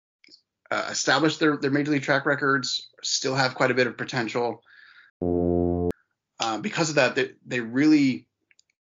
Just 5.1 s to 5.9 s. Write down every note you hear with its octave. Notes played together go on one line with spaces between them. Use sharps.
F2